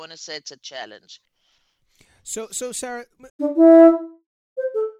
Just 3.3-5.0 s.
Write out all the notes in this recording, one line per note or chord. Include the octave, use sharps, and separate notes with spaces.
D4
E4
C5
A4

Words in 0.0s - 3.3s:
want to say it's a challenge so, so Sarah,